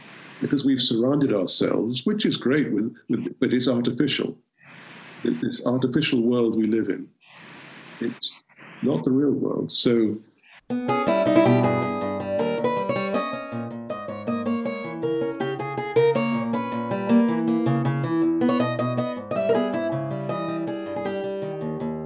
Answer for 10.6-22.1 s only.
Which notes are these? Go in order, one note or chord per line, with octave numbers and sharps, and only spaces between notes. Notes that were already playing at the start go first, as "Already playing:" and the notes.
B3
C#4 G#4
G3 E4
G3 D#4
E4
B2 G4
G2 G#4
G2
G2
G3
D#2 A#4
D#2
B4
G3
C#5
G3
C#4 D#5
C#4
A#2
A#2
G#2 D#5
G#2 C#5
A#3 D#5
A#3 C#5
G#3 C#5
E3
C#3 A#4
C#4
C#3 G4
C#3 G#4
C#3 G#4
C#3 A#4
A#3 C#5
A#2
C#4 B4
A#2
G3
A#3
E3
A#3
C#3
C#3
E3
E2
B3
C#5
B2 D#5
B2 D#5
B3 D#5
G#2
D#5
G3 E5
A#4
B3 G#4
G#2 E4
C#3
G3
E3 D#5
G3
G3 G#4
G2
G#4
G3 G4
G3
D#3
D#2
D#2